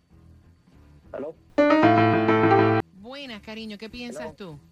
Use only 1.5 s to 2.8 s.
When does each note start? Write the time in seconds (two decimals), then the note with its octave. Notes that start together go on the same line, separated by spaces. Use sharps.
1.58 D4
1.70 D#4
1.82 A2 F4
1.97 A2
2.13 A2
2.28 A2 A4
2.43 A2
2.51 G4
2.59 A2